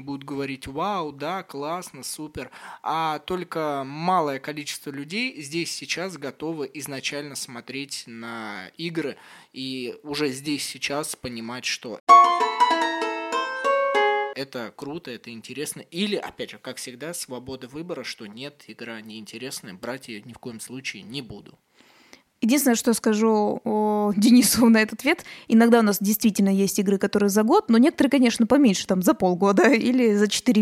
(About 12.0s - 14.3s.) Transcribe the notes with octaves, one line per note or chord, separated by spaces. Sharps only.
F4 C#6
C6
A4 B5
B5
E4
A#5
A4
C5
C#5
G#4